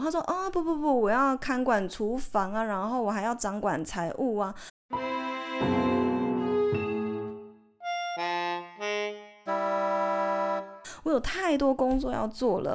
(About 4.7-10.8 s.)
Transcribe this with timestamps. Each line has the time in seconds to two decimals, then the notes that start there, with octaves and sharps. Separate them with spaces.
4.93 C4 E4 C5 B5
5.61 C#2 F#2 B2
6.38 G#4
6.72 A2 E7
7.83 F5
8.17 F3
8.79 G#3
9.47 G3 E4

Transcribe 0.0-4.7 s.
他说：“啊，不不不，我要看管厨房啊，然后我还要掌管财务啊，